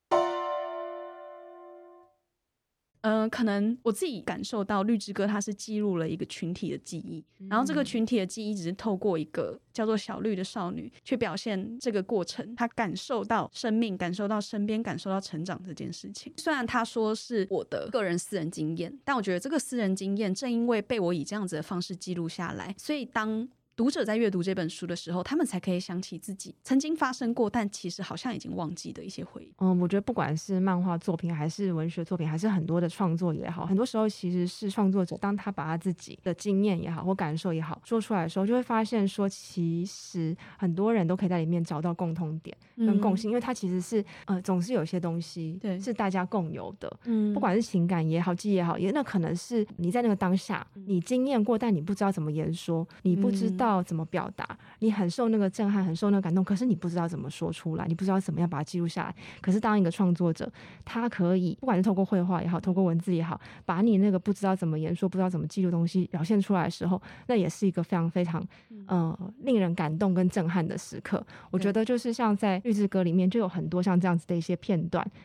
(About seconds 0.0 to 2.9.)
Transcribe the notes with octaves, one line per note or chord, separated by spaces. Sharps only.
F4 D5 E5 F#5 A#5 C6